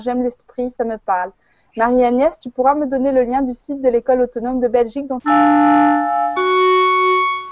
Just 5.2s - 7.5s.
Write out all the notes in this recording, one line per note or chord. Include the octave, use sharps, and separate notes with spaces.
D4 F5 G#5 E6
F#4 C#6